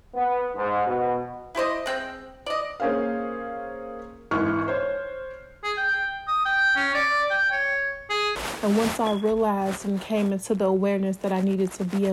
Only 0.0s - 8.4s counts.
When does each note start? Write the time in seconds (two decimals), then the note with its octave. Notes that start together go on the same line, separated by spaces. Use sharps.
0.15 B3
0.55 G#2
0.87 B2
1.55 E4 G4 C5 D#5
1.86 G#3 C4 G5
2.46 D5 D#5
2.80 A#3 C#4 G#4 C5 F5
4.31 G#1 E3 C#6 F6 F#6
4.68 C5 C#5
5.64 G#4
5.77 G5
6.28 D#6
6.46 G5
6.76 C#4
6.95 D5
7.31 G5
7.52 C#5
8.10 G#4